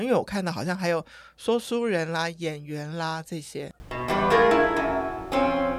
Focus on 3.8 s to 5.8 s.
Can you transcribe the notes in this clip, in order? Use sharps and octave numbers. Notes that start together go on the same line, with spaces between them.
B2
E2 G3 B4
A3 F4 G#4 A#4
E4
F#2
F3 C4 C#4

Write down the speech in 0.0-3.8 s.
因为我看到好像还有说书人啦、演员啦这些。